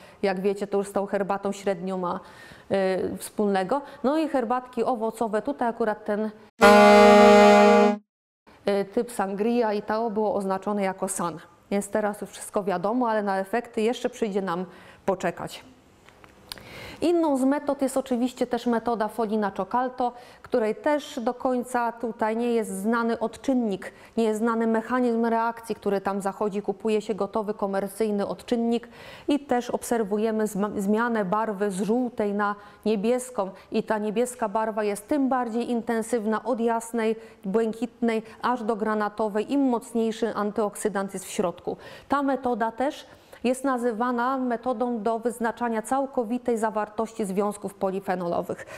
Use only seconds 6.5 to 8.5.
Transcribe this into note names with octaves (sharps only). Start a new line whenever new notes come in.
G#3 A#3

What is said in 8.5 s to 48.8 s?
y, typ sangria i to było oznaczone jako san. Więc teraz już wszystko wiadomo, ale na efekty jeszcze przyjdzie nam poczekać. Inną z metod jest oczywiście też metoda Folina Czokalto, której też do końca tutaj nie jest znany odczynnik, nie jest znany mechanizm reakcji, który tam zachodzi. Kupuje się gotowy komercyjny odczynnik i też obserwujemy zmianę barwy z żółtej na niebieską i ta niebieska barwa jest tym bardziej intensywna od jasnej, błękitnej aż do granatowej. Im mocniejszy antyoksydant jest w środku. Ta metoda też jest nazywana metodą do wyznaczania całkowitej zawartości związków polifenolowych.